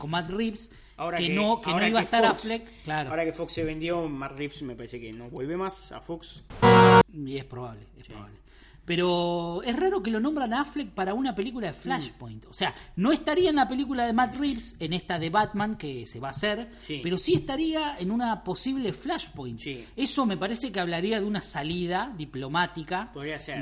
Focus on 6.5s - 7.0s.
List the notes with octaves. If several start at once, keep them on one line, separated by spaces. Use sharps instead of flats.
A#2 F#3 A#3 B4